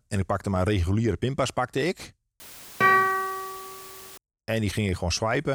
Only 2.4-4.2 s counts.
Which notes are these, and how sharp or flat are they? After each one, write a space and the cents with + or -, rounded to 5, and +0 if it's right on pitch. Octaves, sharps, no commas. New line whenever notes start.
G4 -45 G5 +0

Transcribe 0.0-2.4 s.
En ik pakte mijn reguliere pinpas pakte ik.